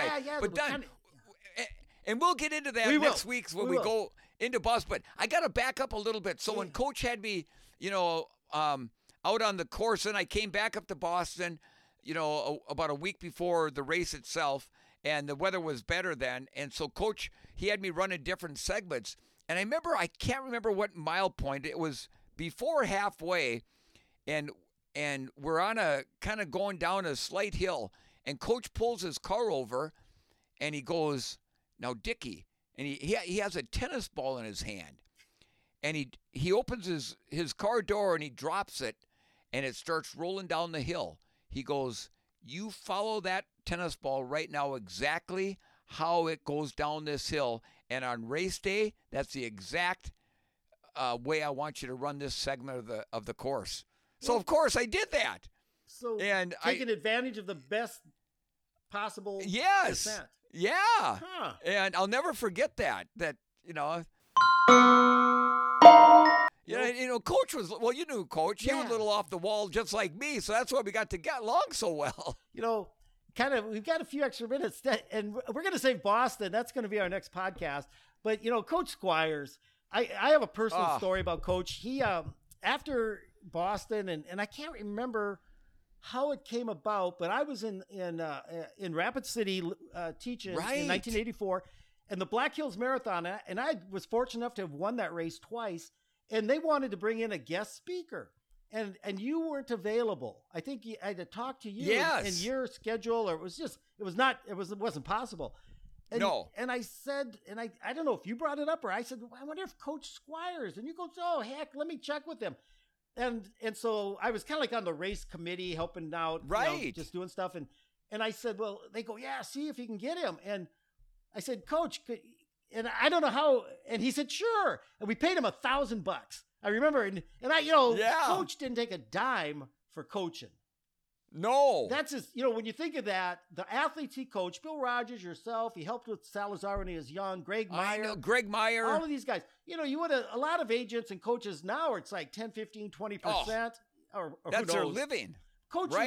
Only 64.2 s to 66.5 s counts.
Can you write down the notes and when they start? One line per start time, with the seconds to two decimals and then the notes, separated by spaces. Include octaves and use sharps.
64.37 C6 F6
64.68 B3 D6 E6 C#7
65.82 D#4 F5 B5
66.25 A#6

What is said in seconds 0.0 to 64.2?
Yeah, yeah, But done. was And we'll get into that We will. next week when We we, go into bus. But I got to back up a little bit. So when Coach had me, you know, um, out on the course, and I came back up to Boston, you know, a, about a week before the race itself, and the weather was better then. And so Coach, he had me running different segments. And I remember, I can't remember what mile point it was before halfway, and and we're on a kind of going down a slight hill, and Coach pulls his car over, and he goes, "Now, Dickie," and he he, has a tennis ball in his hand, and he he opens his his car door and he drops it, and it starts rolling down the hill. He goes, "You follow that tennis ball right now exactly how it goes down this hill, and on race day, that's the exact." Uh, way I want you to run this segment of the of the course. So of course I did that. So And I- taking advantage of the best possible Yes. descent. Yeah. Huh. And I'll never forget that. That you know,